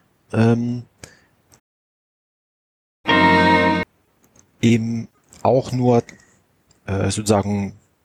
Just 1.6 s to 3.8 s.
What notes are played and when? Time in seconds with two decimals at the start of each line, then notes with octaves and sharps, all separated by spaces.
3.09 F#2 F3 A3 C4 D#4 A#4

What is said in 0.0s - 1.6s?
ähm,